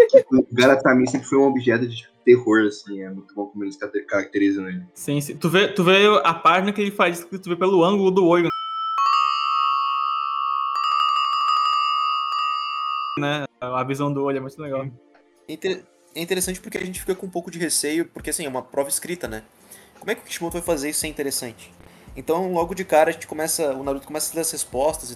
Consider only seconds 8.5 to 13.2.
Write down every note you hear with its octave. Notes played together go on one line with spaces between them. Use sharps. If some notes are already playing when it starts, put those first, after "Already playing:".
Already playing: E6
C#6
D6
D#6
D6
D#6
D6
D#6
D6
D#6
D6
D#6
D6
D#6
D6
D#6
D6
D6
D#6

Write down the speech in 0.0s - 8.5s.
O cara, pra mim, sempre foi um objeto de tipo, terror, assim. É muito bom como eles caracterizam ele. Sim, sim. Tu vê, tu vê a página que ele faz, tu vê pelo ângulo do olho,